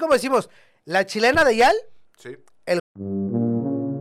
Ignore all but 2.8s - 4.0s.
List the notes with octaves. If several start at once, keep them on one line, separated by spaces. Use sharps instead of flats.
G2
A#2
C#3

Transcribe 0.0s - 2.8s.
como decimos, la chilena de Yal, sí. el